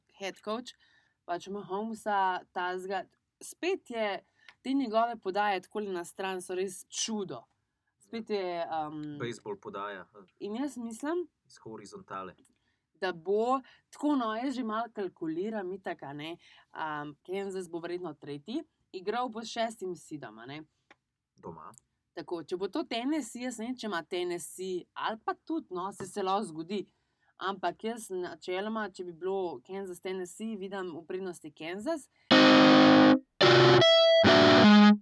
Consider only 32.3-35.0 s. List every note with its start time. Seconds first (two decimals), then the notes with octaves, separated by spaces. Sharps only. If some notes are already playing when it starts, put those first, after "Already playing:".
32.32 C4 D#4
33.42 C3 F4 F#4 D5
33.81 E5
34.24 G2 A#2 D4 F#4 E5
34.64 G#3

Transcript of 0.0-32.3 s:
head coach, pač Mahomesa, ta zga, spet je, te njegove podaje tako na stran so res čudo. Spet je, um, Bejzbol podaja eh, in jaz mislim, iz horizontale. Da bo tako, no, jaz že malo kalkuliram, itaka, ne. Um, Kansas bo verjetno tretji, igral bo s šestim sidom. ne. Doma. Tako, če bo to Tennessee, jaz ne vem, če ima Tennessee, ali pa tudi, no, se se lahko zgodi. Ampak jaz, načeloma, če bi bilo Kansas, Tennessee, vidim v prednosti Kansas,